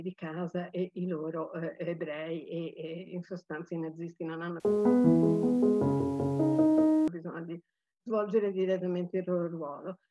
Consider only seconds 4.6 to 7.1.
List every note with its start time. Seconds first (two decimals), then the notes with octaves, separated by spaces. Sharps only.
4.65 G#3
4.85 B3
5.04 E3
5.23 G#3
5.43 B3
5.62 G#3
5.81 C#3
6.00 C#3
6.19 C#3
6.39 D#4
6.59 D#4
6.78 D#4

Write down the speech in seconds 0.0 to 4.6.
di casa e i loro eh, ebrei e, e, in sostanza i nazisti non hanno